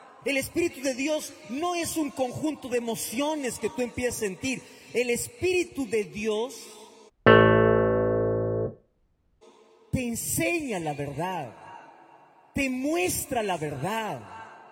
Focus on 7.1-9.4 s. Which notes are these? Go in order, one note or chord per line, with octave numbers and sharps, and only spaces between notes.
A1 A3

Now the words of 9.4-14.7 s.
te enseña la verdad, te muestra la verdad,